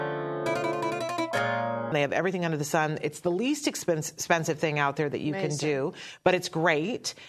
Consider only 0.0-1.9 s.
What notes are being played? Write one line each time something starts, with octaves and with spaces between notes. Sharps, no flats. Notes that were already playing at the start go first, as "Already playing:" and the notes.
Already playing: D3 F3 A3 C#4
E4
F4
E4
F4
E4
F4
E4
F4
E4
A#2 F3 G#3 C#4 F4